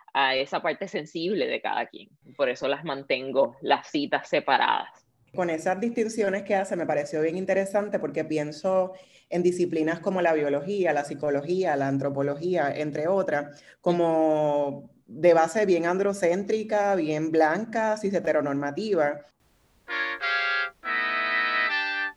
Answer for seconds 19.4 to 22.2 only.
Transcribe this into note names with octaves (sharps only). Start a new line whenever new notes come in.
D4 F4 A#4 C#5
G4 G#4 C5 C#5 F5
A3 B3 D#4 E4 D#5 E5
D4 G4 G5 A5